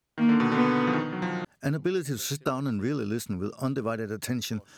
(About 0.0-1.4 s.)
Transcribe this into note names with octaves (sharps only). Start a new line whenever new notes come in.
D#3 A#3
D3
B2
D3 B3
F3
D#3
F#3
F3